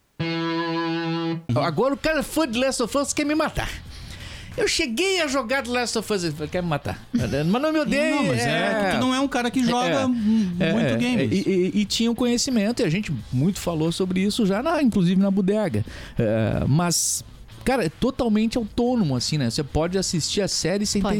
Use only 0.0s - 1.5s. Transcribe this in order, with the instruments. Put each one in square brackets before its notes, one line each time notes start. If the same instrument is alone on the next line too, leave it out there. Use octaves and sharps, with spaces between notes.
[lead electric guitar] E3